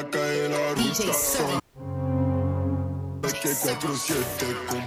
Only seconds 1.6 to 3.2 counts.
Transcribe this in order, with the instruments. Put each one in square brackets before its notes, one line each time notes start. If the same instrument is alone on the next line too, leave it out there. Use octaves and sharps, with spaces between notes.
[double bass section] F#2 C#3 C4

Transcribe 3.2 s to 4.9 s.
les que 4-7 Qu'on